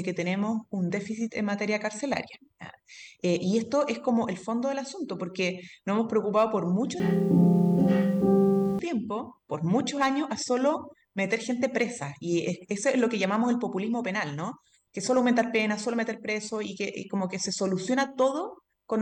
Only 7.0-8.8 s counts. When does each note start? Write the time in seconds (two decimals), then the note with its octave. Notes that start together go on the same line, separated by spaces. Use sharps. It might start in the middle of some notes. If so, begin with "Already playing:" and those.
Already playing: F3 G#3 C4 G4
7.31 F3 G#3 C4 G4
7.76 G3 C4 G4
8.20 G3 C4 G4